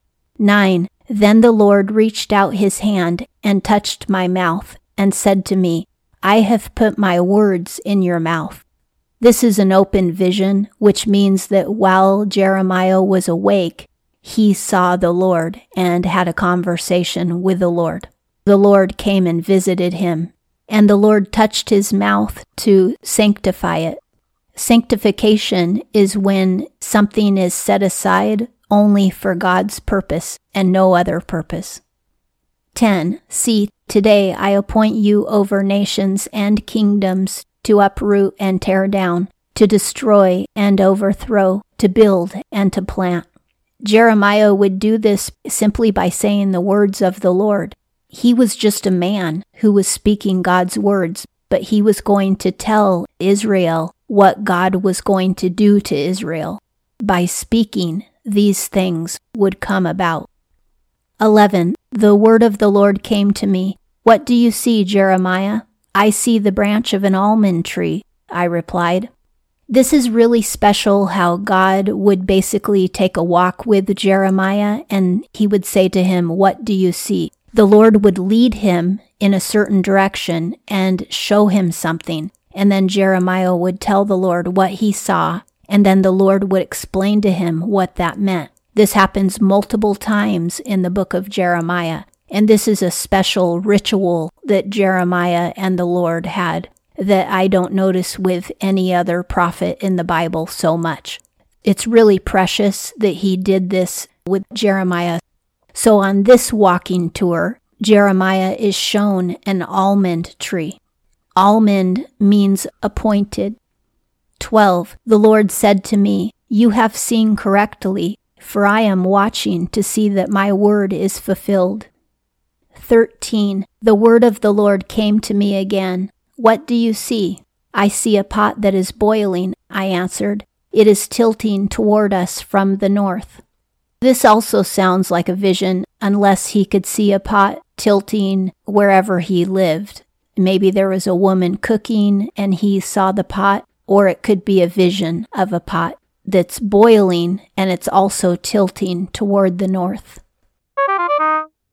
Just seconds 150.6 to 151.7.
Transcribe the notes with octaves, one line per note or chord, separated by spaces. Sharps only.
C#5
G4
F4
D5
D#4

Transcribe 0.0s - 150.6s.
9. Then the Lord reached out His hand and touched my mouth and said to me, I have put my words in your mouth. This is an open vision, which means that while Jeremiah was awake, he saw the Lord and had a conversation with the Lord. The Lord came and visited him, and the Lord touched his mouth to sanctify it. Sanctification is when something is set aside only for God's purpose and no other purpose. 10. See, today I appoint you over nations and kingdoms to uproot and tear down, to destroy and overthrow, to build and to plant. Jeremiah would do this simply by saying the words of the Lord. He was just a man who was speaking God's words, but he was going to tell Israel what God was going to do to Israel. By speaking, these things would come about. 11. The word of the Lord came to me. What do you see, Jeremiah? I see the branch of an almond tree, I replied. This is really special how God would basically take a walk with Jeremiah and he would say to him, What do you see? The Lord would lead him in a certain direction and show him something. And then Jeremiah would tell the Lord what he saw, and then the Lord would explain to him what that meant. This happens multiple times in the book of Jeremiah. And this is a special ritual that Jeremiah and the Lord had that I don't notice with any other prophet in the Bible so much. It's really precious that he did this with Jeremiah. So on this walking tour, Jeremiah is shown an almond tree. Almond means appointed. 12. The Lord said to me, You have seen correctly, for I am watching to see that my word is fulfilled. 13. The word of the Lord came to me again. What do you see? I see a pot that is boiling, I answered. It is tilting toward us from the north. This also sounds like a vision, unless he could see a pot tilting wherever he lived. Maybe there was a woman cooking and he saw the pot, or it could be a vision of a pot that's boiling and it's also tilting toward the north.